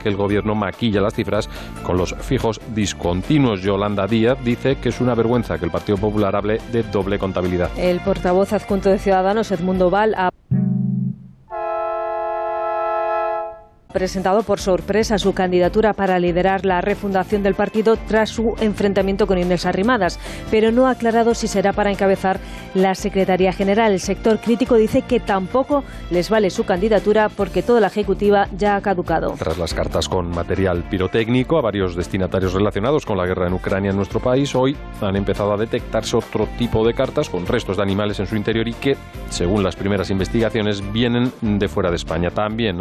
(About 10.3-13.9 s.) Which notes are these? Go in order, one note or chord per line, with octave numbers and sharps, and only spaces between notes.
C3 F#3 G#3
F4 A4 E5 G#5